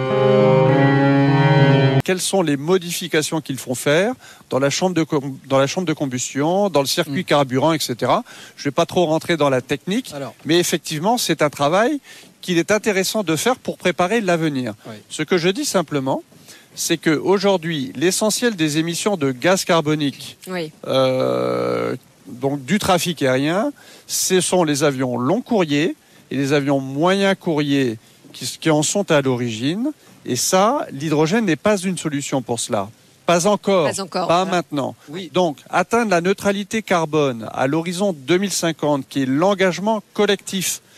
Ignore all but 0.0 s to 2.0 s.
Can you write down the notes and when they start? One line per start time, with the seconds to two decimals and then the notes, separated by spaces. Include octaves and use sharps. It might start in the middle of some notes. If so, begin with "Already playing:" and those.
Already playing: C3
0.10 G#3
0.40 D#3
0.69 C#3 C#4
0.99 C#4
1.28 D#3
1.59 C3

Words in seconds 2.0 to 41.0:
Quelles sont les modifications qu'ils font faire dans la chambre de, dans la chambre de combustion, dans le circuit mm. carburant, etc. Je ne vais pas trop rentrer dans la technique, mais effectivement, c'est un travail qu'il est intéressant de faire pour préparer l'avenir. Ce que je dis simplement, c'est que aujourd'hui, l'essentiel des émissions de gaz carbonique, euh, donc du trafic aérien, ce sont les avions long courriers et les avions moyens courriers qui, en sont à l'origine. Et ça, l'hydrogène n'est pas une solution pour cela. Pas encore, pas, maintenant. Donc, atteindre la neutralité carbone à l'horizon 2050, qui est l'engagement collectif